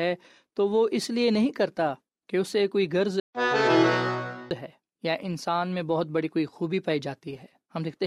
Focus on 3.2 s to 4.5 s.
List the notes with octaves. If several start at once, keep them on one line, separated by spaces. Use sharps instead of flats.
B2 B3
C#3 A3
B2 E3
F#3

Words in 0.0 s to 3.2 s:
ہے، تو وہ اس لیے نہیں کرتا کہ اسے کوئی غرض